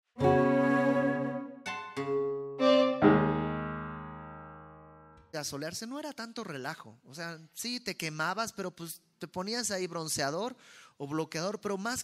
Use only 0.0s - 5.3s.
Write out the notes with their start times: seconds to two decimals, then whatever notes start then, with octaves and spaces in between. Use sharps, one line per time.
0.20 C#3 B3 C#4 F#4 C#5
1.66 F#5 A5 C6
1.96 C#3
2.59 C4 D5
3.02 D#2 G#3